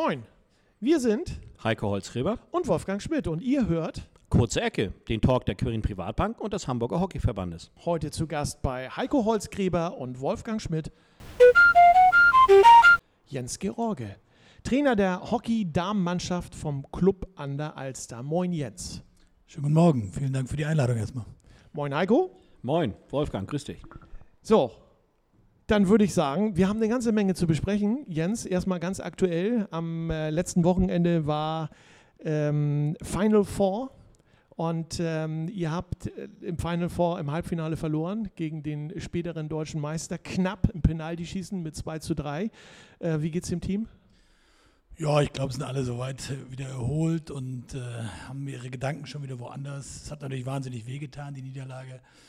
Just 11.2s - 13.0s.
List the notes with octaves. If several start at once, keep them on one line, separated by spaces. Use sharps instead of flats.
B4
F6
F5
F#5
F6
C6
G4
A#5
F6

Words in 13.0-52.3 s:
Jens George, Trainer der Hockey-Damenmannschaft vom Club an der Alster. Moin Jens. Schönen guten Morgen. Vielen Dank für die Einladung erstmal. Moin Heiko. Moin, Wolfgang, grüß dich. So, dann würde ich sagen, wir haben eine ganze Menge zu besprechen. Jens, erstmal ganz aktuell. Am äh, letzten Wochenende war ähm, Final Four und ähm, ihr habt äh, im Final Four im Halbfinale verloren gegen den späteren deutschen Meister. Knapp im Penaltyschießen mit 2 zu 3. Äh, wie geht's dem Team? Ja, ich glaube, sind alle soweit äh, wieder erholt und äh, haben ihre Gedanken schon wieder woanders. Es hat natürlich wahnsinnig wehgetan, die Niederlage.